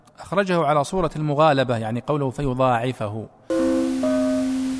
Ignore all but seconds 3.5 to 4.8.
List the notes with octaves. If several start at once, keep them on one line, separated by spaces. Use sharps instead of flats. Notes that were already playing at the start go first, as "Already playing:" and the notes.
Already playing: E4 C5
C4
C4 D#5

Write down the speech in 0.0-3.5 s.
أخرجه على صورة المغالبة يعني قوله فيضاعفه.